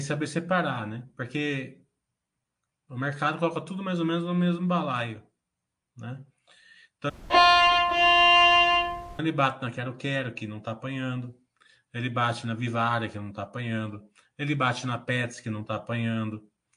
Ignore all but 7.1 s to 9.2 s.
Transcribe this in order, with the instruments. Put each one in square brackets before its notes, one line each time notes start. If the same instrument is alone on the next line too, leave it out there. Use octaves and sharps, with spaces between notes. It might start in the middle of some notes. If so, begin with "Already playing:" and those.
[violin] F4
F4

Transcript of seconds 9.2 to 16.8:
ele bate na Quero Quero, que não está apanhando. Ele bate na Vivara, que não está apanhando. Ele bate na Pets, que não está apanhando.